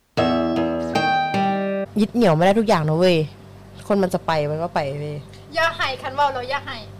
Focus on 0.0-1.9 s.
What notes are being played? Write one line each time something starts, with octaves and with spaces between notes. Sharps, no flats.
E2 E5
E2
D#3 G5
G3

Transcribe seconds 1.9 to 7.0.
ยึดเหนี่ยวไม่ได้ทุกอย่างนะเว้ยคนมันจะไปมันก็ไปเว้ยอย่าไห่คันเว่าเราอย่าไห่